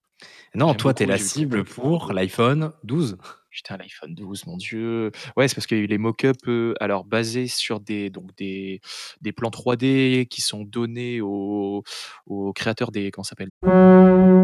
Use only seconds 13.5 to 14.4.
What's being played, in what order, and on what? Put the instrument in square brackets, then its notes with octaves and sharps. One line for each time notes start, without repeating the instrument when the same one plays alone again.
[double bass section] F#3